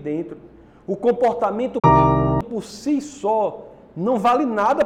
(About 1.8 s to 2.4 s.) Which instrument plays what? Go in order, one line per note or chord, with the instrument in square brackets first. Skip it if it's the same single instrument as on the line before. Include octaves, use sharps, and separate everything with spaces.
[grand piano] C2 C3 D#3 A#5 D6